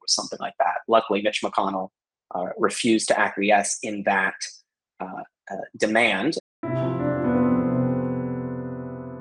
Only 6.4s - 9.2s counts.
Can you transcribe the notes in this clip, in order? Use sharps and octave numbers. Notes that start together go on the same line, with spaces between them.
C3 E4
F3
F2 D4
F3
B3
F3 C4
F2
C3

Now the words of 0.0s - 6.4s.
was something like that. Luckily, Mitch McConnell uh, refused to acquiesce in that uh, demand,